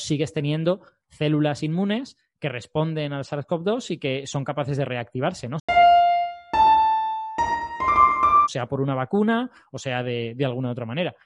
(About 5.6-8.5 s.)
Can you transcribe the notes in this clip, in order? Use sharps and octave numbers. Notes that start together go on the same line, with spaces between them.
F5
A5
A#5
C6
D6
C6
D6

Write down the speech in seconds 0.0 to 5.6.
sigues teniendo células inmunes que responden al SARS-CoV-2 y que son capaces de reactivarse, ¿no?